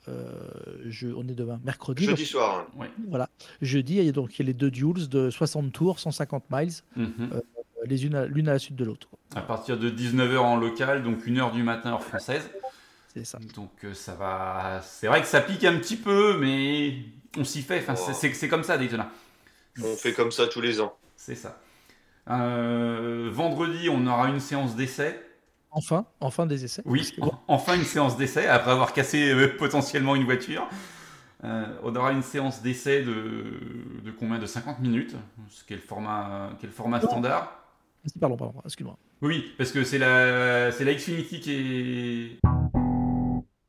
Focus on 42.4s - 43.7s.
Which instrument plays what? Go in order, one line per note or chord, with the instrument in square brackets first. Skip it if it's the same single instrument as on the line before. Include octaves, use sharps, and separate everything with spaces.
[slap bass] E2 B2 D3 D#3
E1 G2 B2 B3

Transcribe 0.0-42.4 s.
euh, je, on est demain, mercredi. Jeudi soir. hein. Voilà. Jeudi, il y a donc il y a les deux duels de 60 tours, 150 miles, Mhm. euh, les unes à- l'une à la suite de l'autre. À partir de 19h en local, donc 1h du matin heure française. C'est ça. Donc euh, ça va. C'est vrai que ça pique un petit peu, mais on s'y fait. Enfin, c'est- comme ça, Daytona. On fait comme ça tous les ans. C'est ça. Euh, vendredi, on aura une séance d'essai. Enfin, enfin des essais. Oui, que, en- enfin une séance d'essai après avoir cassé euh, potentiellement une voiture. Euh, on aura une séance d'essai de, de combien? De 50 minutes, le format, qui est le format standard. Pardon, pardon, excuse-moi. Oui, parce que c'est la, c'est la Xfinity qui est.